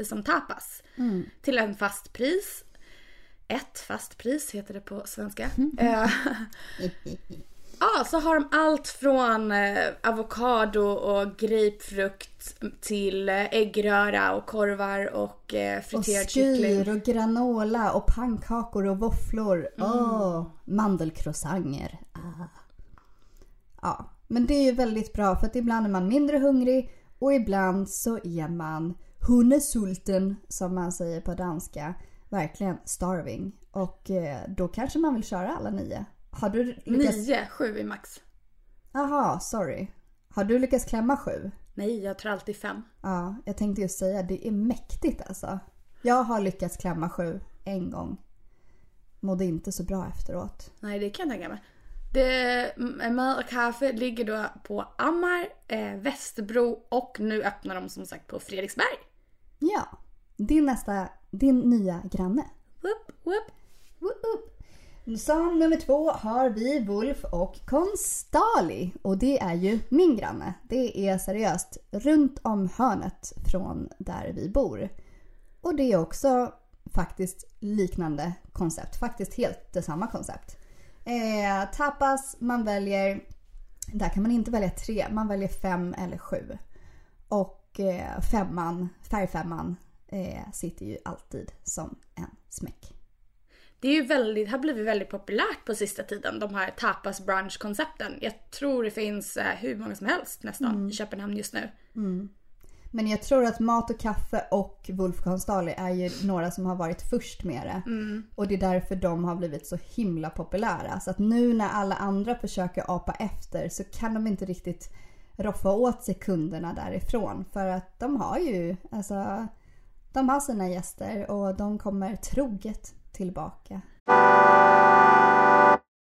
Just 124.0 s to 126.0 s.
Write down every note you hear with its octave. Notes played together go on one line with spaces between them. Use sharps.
D2 G3 B3 D4 G4 B4